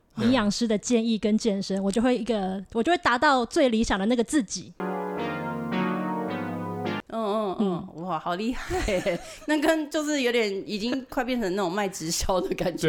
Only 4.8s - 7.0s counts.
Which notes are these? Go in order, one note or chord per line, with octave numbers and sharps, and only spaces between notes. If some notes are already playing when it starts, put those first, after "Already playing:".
Already playing: F#3 D4 F4 G#4 B4
F2 D#3 A#3 F4
D3 F#3 A#3 D#4 F#4
G#2 F3 B3
D#3 G#3 D4 F4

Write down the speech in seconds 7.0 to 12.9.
嗯嗯嗯，哇，好厉害！那跟就是有点已经快变成那种卖直销的感觉。